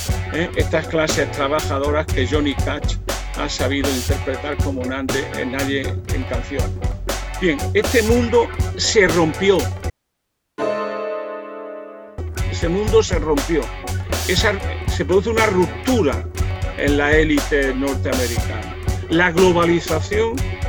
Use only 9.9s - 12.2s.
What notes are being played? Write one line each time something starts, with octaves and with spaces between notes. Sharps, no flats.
G#3 D4 E4 A4 C5 D#5